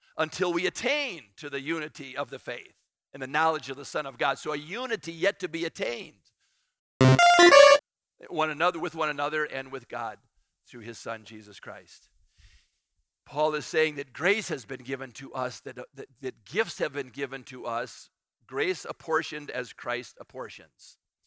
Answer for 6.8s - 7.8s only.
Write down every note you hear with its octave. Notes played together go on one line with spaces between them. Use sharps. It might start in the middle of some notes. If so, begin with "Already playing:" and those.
C3
F5
F4 A6 B6
C#5 D5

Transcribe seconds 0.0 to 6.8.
until we attain to the unity of the faith and the knowledge of the Son of God. So a unity yet to be attained